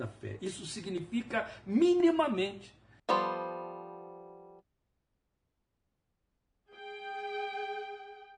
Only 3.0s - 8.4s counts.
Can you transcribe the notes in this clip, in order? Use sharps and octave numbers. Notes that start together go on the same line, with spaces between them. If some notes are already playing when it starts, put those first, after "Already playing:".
F3 G3 B3 A4 C5
G#4 G5